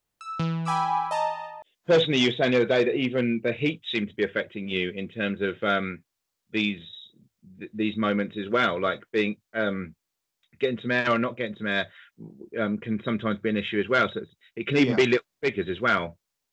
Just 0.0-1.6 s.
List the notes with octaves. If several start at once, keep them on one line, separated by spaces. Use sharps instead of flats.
E6
E3
G5 G#5 B5 D6 E6
D#5 A5 A#5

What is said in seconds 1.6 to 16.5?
personally you were saying the other day that even the heat seemed to be affecting you in terms of um these th- these moments as well like being um getting some air or not getting some air um, can sometimes be an issue as well. So it's, it can even Yeah. be little figures as well.